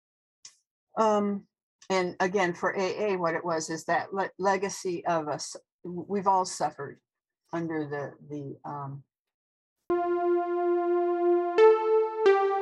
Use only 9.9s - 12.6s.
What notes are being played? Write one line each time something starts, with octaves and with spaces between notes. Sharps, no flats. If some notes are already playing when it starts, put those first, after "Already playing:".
Already playing: F4
A4
G4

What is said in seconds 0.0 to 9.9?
Um, and again, for AA, what it was is that le- legacy of us, we've all suffered under the, the, um,